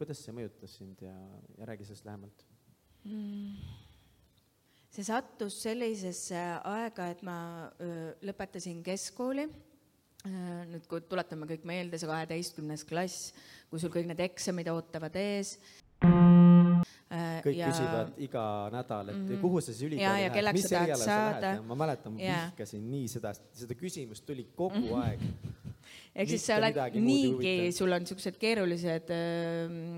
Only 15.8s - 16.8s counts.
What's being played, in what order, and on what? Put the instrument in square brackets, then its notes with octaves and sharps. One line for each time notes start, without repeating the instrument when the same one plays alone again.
[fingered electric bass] F3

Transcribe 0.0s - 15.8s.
kuidas see mõjutas sind ja, ja räägi sellest lähemalt mm see sattus sellisesse aega, et ma öö, lõpetasin keskkooli nüüd, kui tuletame kõik meelde, see kaheteistkümnes klass, kui sul kõik need eksamid ootavad ees.